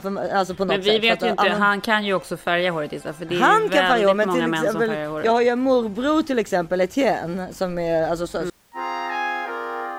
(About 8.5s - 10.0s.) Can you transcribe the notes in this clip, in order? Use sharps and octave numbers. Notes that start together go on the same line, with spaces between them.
C4 F4 G#4 C5 F5 A#5
G#5
C4 F4 G#4 A#4 D5 G5